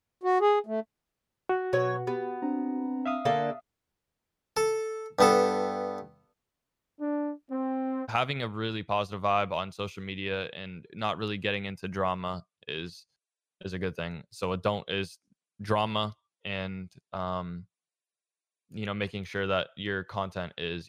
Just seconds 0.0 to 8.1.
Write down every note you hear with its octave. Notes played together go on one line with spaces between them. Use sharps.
F#4
G#4
A3
F#4
B2 F#3 B4 C#5 F#5
B3 G4
C4 D4 A#5
E5 F5 D#6
D3 A#3 A4
A4
G2 B3 A4
D4
C4